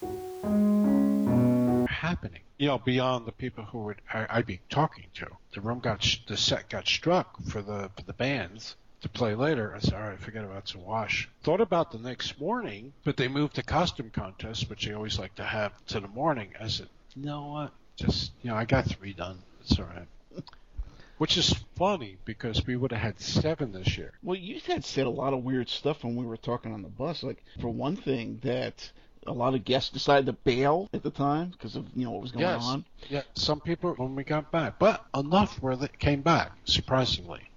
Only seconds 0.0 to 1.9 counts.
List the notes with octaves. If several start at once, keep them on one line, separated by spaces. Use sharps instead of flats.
F#4
G#3
C#4
B2
F#4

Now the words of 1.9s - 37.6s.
happening? You know, beyond the people who would I, I'd be talking to." The room got sh- the set got struck for the for the bands to play later. I said, all right, forget about a wash. Thought about the next morning, but they moved the costume contest, which they always like to have, to the morning. I said, you know what? Just, you know, I got three done. It's all right. Which is funny because we would have had seven this year. Well, you had said a lot of weird stuff when we were talking on the bus. Like, for one thing, that a lot of guests decided to bail at the time because of you know what was going Yes. on. Yeah, some people when we got back, but enough where they came back, surprisingly.